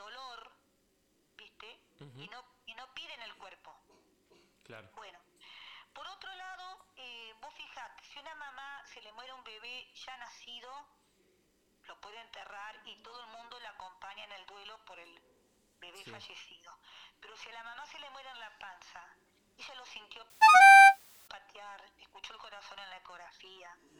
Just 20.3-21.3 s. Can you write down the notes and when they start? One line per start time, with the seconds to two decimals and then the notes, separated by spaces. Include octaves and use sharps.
20.42 A5
20.48 D#6
20.54 F#5
20.60 G5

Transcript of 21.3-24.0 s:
patear, escuchó el corazón en la ecografía,